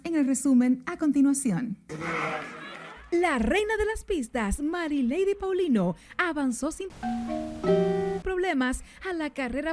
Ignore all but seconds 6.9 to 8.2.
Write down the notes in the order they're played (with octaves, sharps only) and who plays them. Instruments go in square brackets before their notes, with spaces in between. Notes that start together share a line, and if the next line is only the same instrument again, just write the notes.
[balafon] A#3 F#5
D#4 D#5 F5
[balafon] F3 F#3 D#5 [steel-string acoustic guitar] F#4 G4